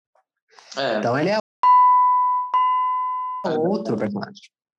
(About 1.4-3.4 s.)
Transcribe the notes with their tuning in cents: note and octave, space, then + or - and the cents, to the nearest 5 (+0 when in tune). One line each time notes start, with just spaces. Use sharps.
B5 +15
B5 +35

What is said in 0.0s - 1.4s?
É, Então ele é É.